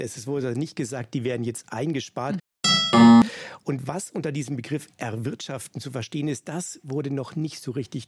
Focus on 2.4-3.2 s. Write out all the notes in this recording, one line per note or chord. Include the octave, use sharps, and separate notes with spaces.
E5
A#2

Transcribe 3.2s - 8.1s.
Mhm. Und was unter diesem Begriff erwirtschaften zu verstehen ist, das wurde noch nicht so richtig